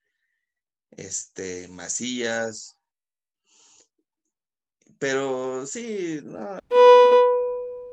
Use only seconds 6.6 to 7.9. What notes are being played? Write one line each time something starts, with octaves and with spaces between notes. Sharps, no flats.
B4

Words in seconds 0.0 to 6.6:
este, Macías. Pero sí,